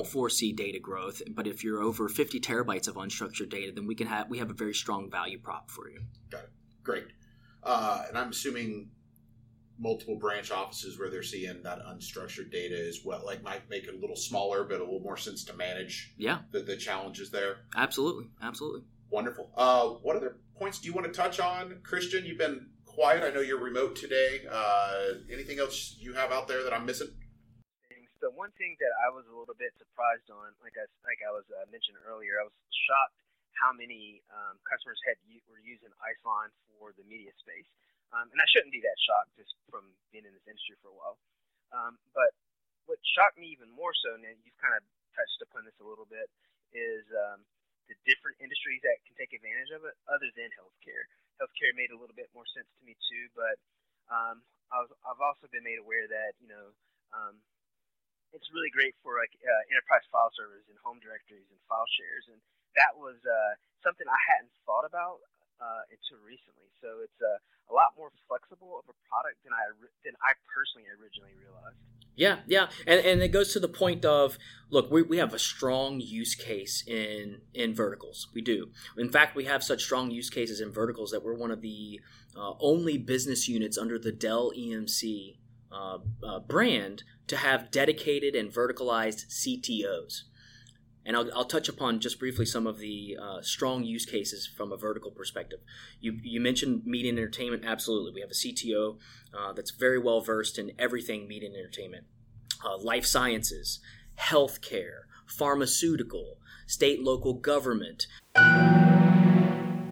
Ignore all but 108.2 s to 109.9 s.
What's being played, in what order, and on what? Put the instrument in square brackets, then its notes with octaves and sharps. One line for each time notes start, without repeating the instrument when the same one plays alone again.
[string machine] A#2 E3 F#3 [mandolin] G5 F#6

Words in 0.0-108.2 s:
foresee data growth, but if you're over 50 terabytes of unstructured data, then we can have we have a very strong value prop for you. Got it. Great. Uh, and I'm assuming multiple branch offices where they're seeing that unstructured data as well like might make it a little smaller but a little more sense to manage yeah. the, the challenges there. Absolutely. Absolutely. Wonderful. Uh, what other points do you want to touch on? Christian you've been quiet. I know you're remote today. Uh, anything else you have out there that i'm missing? The one thing that i was a little bit surprised on like i like i was uh, mentioned earlier i was shocked how many um, customers had were using Isilon for the media space. Um, and I shouldn't be that shocked just from being in this industry for a while. Um, but what shocked me even more so, and you've kind of touched upon this a little bit, is um, the different industries that can take advantage of it other than healthcare. healthcare made a little bit more sense to me too. But um, I've, I've also been made aware that you know um, it's really great for like uh, enterprise file servers and home directories and file shares, and that was uh, something I hadn't thought about uh, until recently. So it's a, a lot more flexible of a product than I than I personally originally realized. Yeah, yeah, and and it goes to the point of look, we, we have a strong use case in in verticals. We do. In fact, we have such strong use cases in verticals that we're one of the uh, only business units under the Dell EMC uh, uh, brand to have dedicated and verticalized CTOs. And I'll, I'll, touch upon just briefly some of the uh, strong use cases from a vertical perspective. You, you mentioned media and entertainment. Absolutely. We have a CTO uh, that's very well versed in everything media and entertainment uh, life sciences, healthcare, pharmaceutical, state local government.